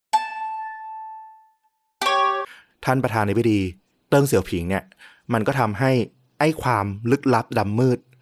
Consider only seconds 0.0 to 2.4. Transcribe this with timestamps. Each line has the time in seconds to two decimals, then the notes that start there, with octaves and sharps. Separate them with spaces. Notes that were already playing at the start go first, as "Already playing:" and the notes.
0.13 A5
2.02 G4 C#5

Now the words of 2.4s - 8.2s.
ท่านประธานาธิบดีเติ้งเสี่ยวผิงเนี่ยมันก็ทำให้ไอ้ความลึกลับดำมืด